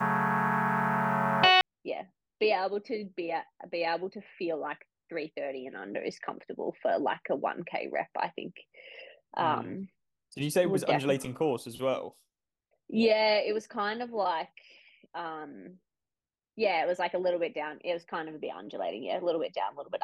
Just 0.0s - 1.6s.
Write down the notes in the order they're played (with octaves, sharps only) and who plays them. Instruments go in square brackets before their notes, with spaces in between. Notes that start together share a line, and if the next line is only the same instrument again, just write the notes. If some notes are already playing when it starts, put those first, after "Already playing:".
Already playing: [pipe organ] C#3 F#3 A3
[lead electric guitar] F#4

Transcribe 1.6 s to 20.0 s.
yeah, be able to be be able to feel like 330 and under is comfortable for like a 1k rep, I think. Um Did you say it was undulating course as well? Yeah, it was kind of like, um, yeah, it was like a little bit down. It was kind of a bit undulating, yeah, a little bit down, a little bit